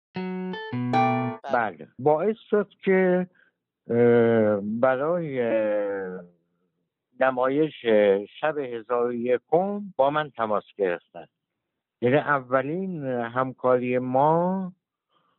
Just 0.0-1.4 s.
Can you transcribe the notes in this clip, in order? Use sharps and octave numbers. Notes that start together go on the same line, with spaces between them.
F#3
A4
B2
A#2 A3 G5